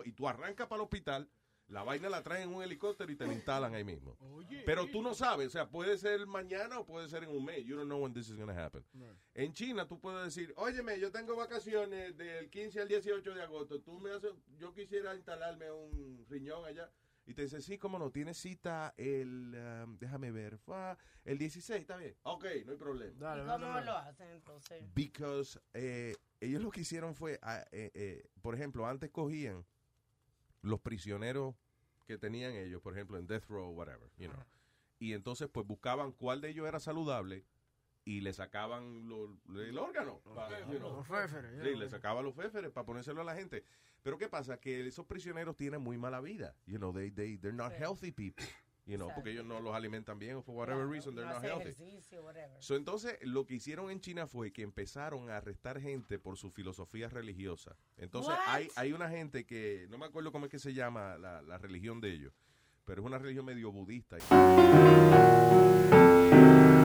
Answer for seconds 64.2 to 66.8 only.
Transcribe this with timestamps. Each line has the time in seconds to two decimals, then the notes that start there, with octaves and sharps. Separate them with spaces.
64.31 F#2 F#4
64.58 F4
64.72 D#3 F#3
64.85 F4
65.12 A#2 F#4
65.51 F#3
65.92 F2 A4
66.32 C3 D#3 F#3